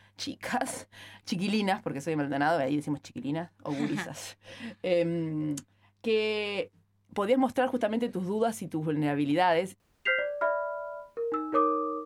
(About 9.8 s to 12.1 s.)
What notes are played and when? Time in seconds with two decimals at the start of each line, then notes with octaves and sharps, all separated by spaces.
10.05 C5 F6 G6 B6 C7 F7
10.18 D5
10.41 D5 E5 B5 F6
11.17 A#4
11.32 D#4 E6
11.52 D#4 A#4 C#5 D6 D#6